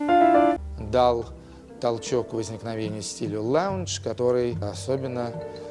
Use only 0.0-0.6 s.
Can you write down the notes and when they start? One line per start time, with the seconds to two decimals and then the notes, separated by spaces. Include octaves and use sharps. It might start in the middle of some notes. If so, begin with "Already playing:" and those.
Already playing: D4
0.08 F4 F5
0.21 E4 E5
0.34 D4 D5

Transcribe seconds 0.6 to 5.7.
дал толчок возникновению стилю лаунж, который особенно